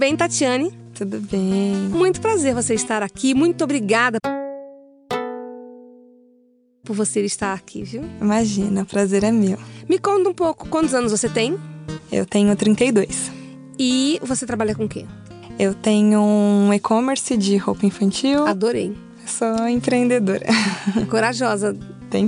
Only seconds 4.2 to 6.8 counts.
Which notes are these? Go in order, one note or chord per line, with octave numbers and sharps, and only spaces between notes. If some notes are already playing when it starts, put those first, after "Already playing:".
C#4
B3 A4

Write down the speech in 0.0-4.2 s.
bem, Tatiane? Tudo bem. Muito prazer você estar aqui. Muito obrigada